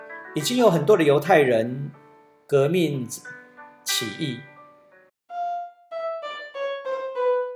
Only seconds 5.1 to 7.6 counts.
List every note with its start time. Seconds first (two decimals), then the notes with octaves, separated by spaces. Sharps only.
5.31 F5
5.92 E5
6.22 D5
6.54 C#5
6.85 C5
7.16 B4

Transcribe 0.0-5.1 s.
已经有很多的犹太人革命起义，